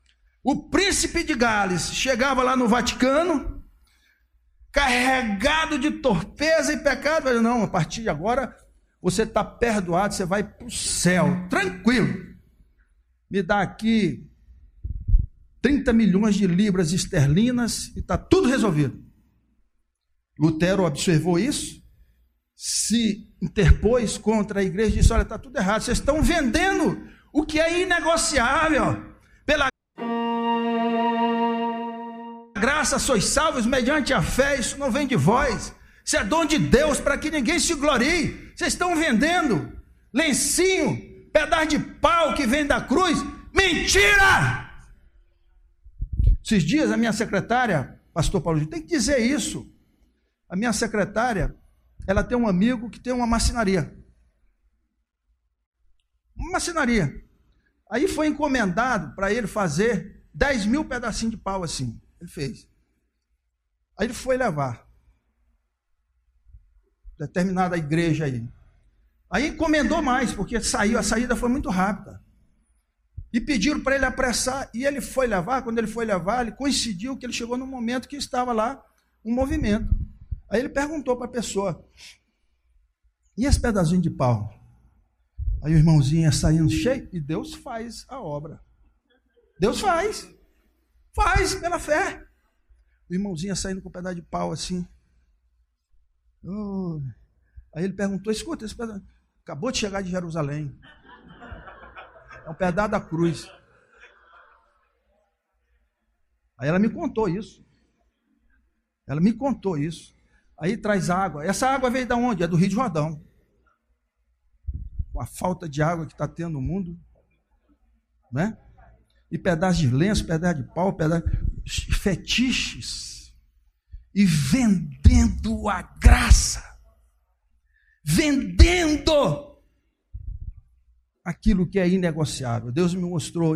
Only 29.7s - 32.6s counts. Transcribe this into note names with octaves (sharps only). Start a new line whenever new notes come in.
A#3 A#5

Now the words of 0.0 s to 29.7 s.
O príncipe de Gales chegava lá no Vaticano, carregado de torpeza e pecado. Ele, não, a partir de agora você está perdoado, você vai para o céu, tranquilo. Me dá aqui 30 milhões de libras esterlinas e está tudo resolvido. Lutero observou isso, se interpôs contra a igreja e disse: Olha, está tudo errado, vocês estão vendendo o que é inegociável. Pela